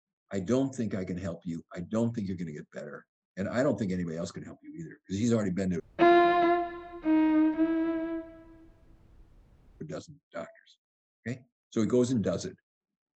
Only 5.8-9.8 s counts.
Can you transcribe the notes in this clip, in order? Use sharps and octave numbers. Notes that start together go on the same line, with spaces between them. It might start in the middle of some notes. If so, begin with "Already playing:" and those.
F4
D#4
E4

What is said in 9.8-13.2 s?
a dozen doctors. Okay. So he goes and does it.